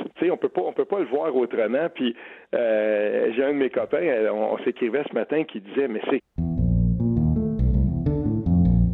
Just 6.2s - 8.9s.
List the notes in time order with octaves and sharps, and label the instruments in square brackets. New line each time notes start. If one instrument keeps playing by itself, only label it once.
[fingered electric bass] E2
A#1
A#2
D#2
A3
B1
C2
E2
D3
A2
F2
A#1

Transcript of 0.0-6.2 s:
Tu sais, on peut pas, on peut pas le voir autrement. Puis euh, j'ai un de mes copains, euh, on, s'écrivait ce matin qui disait, mais c'est